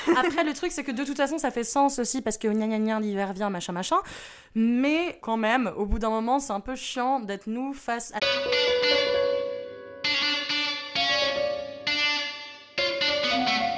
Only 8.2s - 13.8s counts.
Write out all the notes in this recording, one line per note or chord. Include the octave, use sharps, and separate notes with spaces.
B3 C#5
B4
D4
B4
D4
C#5
B4
C#5
D4
C#4
D4
D4
C#4 F5
D5
C#5
D5
D4
F4 C#5
D4
D5
B3
F5
F#5
A3
F5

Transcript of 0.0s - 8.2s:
Après, le truc, c'est que de toute façon, ça fait sens aussi parce que gna gna gna, l'hiver vient, machin, machin. Mais quand même, au bout d'un moment, c'est un peu chiant d'être nous face à